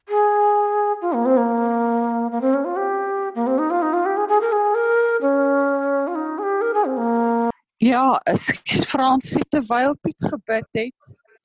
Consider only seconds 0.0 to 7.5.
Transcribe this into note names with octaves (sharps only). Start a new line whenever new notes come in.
G#4
F4
A#3
C4
A#3
A#3
C4
C#4
F4
G4
A#3
C4
D#4
F4
D#4
F4
G4
G#4
G#4
A#4
G#4
A#4
C#4
F4
D#4
G#4
G4
A#4
G#4
C4
A#3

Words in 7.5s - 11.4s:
Ja, as Frans het terwyl Piet gebid het,